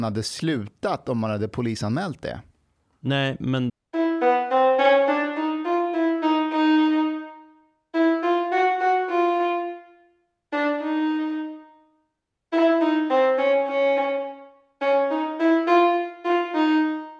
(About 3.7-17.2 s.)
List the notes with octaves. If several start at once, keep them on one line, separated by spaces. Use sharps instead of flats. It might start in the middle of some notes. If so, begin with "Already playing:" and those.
E4
B3
C4
C#4
D4
D#4
F4
E4
D#4
D#4
E4
F4
F#4
F#4
F4
D4
D#4
E4
D#4
C4
C#4
C#4
C#4
D#4
E4
F4
F4
D#4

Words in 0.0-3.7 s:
hade slutat om man hade polisanmält det. Nej, men